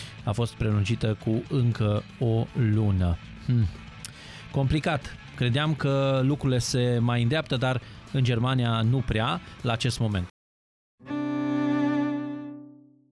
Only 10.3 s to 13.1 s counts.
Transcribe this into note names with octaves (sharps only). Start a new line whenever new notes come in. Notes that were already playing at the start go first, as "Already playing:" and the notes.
C3 D4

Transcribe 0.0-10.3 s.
a fost prelungită cu încă o lună. Hmm. Complicat. Credeam că lucrurile se mai îndeaptă, dar în Germania nu prea la acest moment.